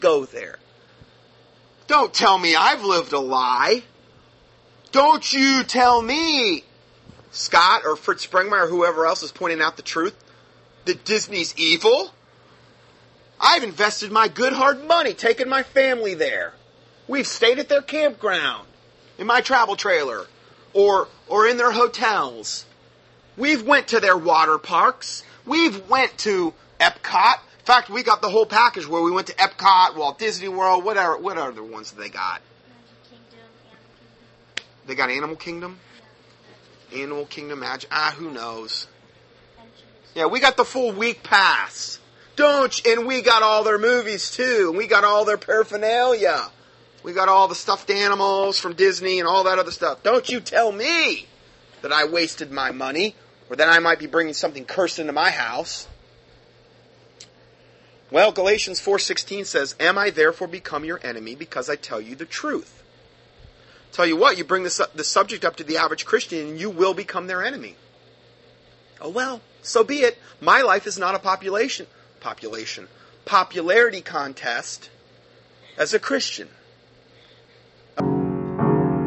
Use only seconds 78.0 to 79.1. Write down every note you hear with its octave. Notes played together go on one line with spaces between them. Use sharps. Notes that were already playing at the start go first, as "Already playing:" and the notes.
Already playing: D#2 C#3 F#3
D#2 C#3 F#3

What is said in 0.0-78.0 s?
go there. Don't tell me I've lived a lie. Don't you tell me, Scott or Fritz Springmeier or whoever else is pointing out the truth, that Disney's evil. I've invested my good hard money taking my family there. We've stayed at their campground, in my travel trailer, or, or in their hotels. We've went to their water parks. We've went to Epcot. Fact, we got the whole package where we went to Epcot, Walt Disney World, whatever, what are the ones that they got? They got Animal Kingdom? Animal Kingdom Magic. Ah, who knows? Yeah, we got the full week pass. Don't you? And we got all their movies too. We got all their paraphernalia. We got all the stuffed animals from Disney and all that other stuff. Don't you tell me that I wasted my money or that I might be bringing something cursed into my house. Well, Galatians 4:16 says, "Am I therefore become your enemy because I tell you the truth?" Tell you what, you bring this, the subject up to the average Christian and you will become their enemy. Oh well, so be it. My life is not a population population popularity contest as a Christian. I